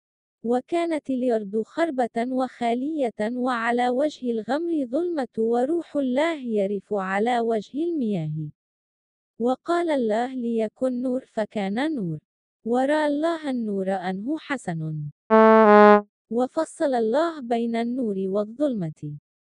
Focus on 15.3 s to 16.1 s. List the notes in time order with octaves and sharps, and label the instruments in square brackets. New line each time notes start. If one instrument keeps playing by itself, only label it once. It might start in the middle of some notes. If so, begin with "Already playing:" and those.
Already playing: [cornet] A3
G#3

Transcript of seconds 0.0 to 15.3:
وكانت الأرض خربة وخالية وعلى وجه الغمر ظلمة وروح الله يرف على وجه المياه. وقال الله ليكن نور فكان نور. ورأى الله النور أنه حسن.